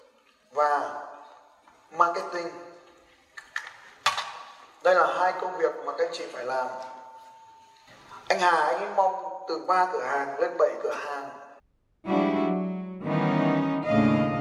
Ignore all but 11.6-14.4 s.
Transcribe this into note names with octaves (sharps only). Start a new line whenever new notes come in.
F3 G3 G#3 D4 E4 F#4
F#3
D#3 E3 G3 B3 C#4 D#4
D#2 A2 C#3 D4 D#5 F5